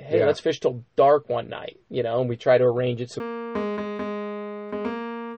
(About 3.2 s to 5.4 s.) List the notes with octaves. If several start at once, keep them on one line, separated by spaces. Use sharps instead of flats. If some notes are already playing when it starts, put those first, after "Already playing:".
Already playing: A#3
G#3
G#3
G#3
G#3
A#3